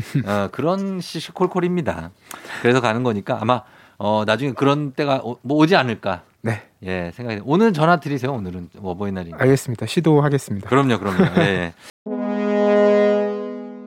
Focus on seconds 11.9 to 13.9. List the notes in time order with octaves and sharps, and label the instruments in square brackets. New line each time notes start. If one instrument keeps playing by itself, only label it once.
[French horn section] G#3 B3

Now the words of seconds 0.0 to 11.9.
어, 그런 시시콜콜입니다. 그래서 가는 거니까 아마 어, 나중에 그런 때가 오- 뭐 오지 않을까. 네. 예, 생각이 오늘 전화 드리세요. 오늘은 뭐 어버이날이니까. 알겠습니다. 시도하겠습니다. 그럼요, 그럼요. 예, 예.